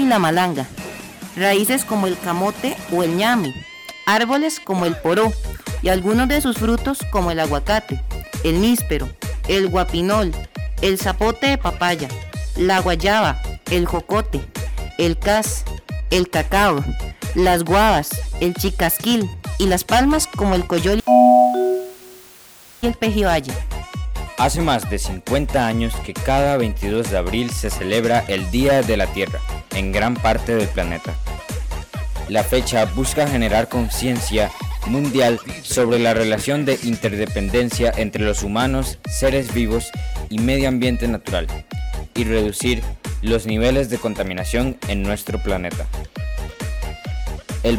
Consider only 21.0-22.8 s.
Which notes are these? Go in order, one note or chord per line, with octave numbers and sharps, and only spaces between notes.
B3 D#5 F#5
F#4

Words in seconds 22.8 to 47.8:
y el pejibaye. Hace más de 50 años que cada 22 de abril se celebra el Día de la Tierra en gran parte del planeta. La fecha busca generar conciencia mundial sobre la relación de interdependencia entre los humanos, seres vivos y medio ambiente natural y reducir los niveles de contaminación en nuestro planeta. El